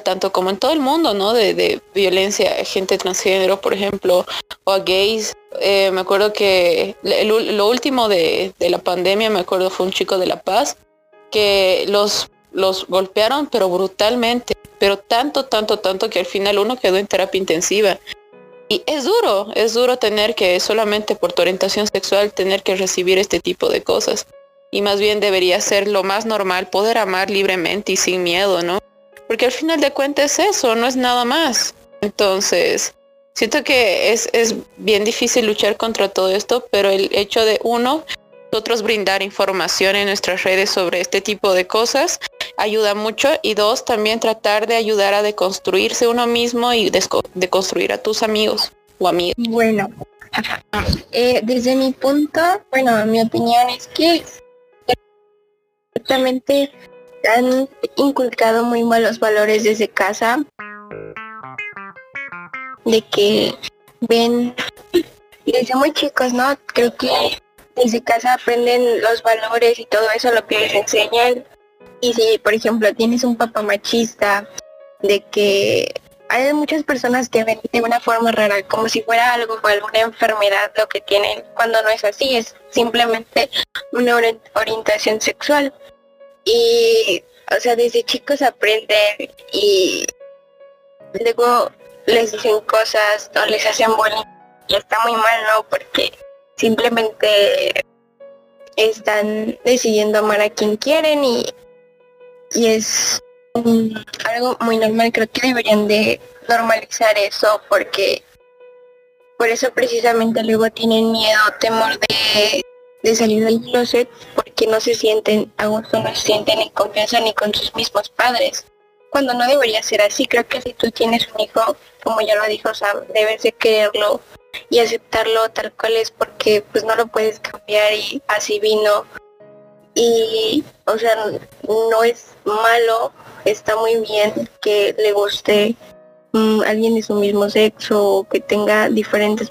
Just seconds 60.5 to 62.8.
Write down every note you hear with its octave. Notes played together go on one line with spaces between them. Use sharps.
G#3
G#1
A3
C3
G#4
G3
C5
C#4
F3
C4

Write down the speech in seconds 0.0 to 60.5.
tanto como en todo el mundo, ¿no? De, violencia, gente transgénero, por ejemplo, o a gays. Eh, me acuerdo que lo último de, de la pandemia, me acuerdo, fue un chico de La Paz, que los, los golpearon, pero brutalmente pero tanto, tanto, tanto que al final uno quedó en terapia intensiva. Y es duro, es duro tener que solamente por tu orientación sexual tener que recibir este tipo de cosas. Y más bien debería ser lo más normal poder amar libremente y sin miedo, ¿no? Porque al final de cuentas es eso, no es nada más. Entonces, siento que es, es bien difícil luchar contra todo esto, pero el hecho de uno, nosotros brindar información en nuestras redes sobre este tipo de cosas ayuda mucho y dos, también tratar de ayudar a deconstruirse uno mismo y deconstruir a tus amigos o amigas. Bueno, eh, desde mi punto, bueno, mi opinión es que ciertamente han inculcado muy malos valores desde casa,